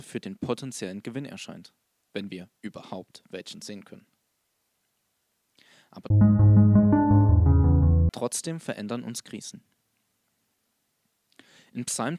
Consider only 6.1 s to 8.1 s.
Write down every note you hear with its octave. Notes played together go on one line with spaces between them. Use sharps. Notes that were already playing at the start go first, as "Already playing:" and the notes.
Already playing: G#2
G#3
G#2
G#3
G#3
D4
G#2
E2
C#3
E2
E2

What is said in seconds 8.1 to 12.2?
trotzdem verändern uns Krisen. In Psalm